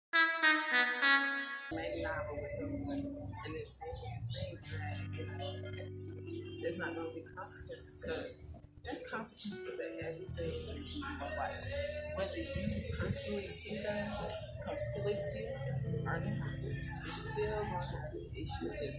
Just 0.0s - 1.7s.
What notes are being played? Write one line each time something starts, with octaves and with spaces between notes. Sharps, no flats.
E4
D#4
B3
C#4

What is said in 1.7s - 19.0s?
Magnava with someone and then and think that, you know, there's not gonna be consequences because there are consequences that everything in life. Whether you personally see them conflicting or not, you're still gonna have issues that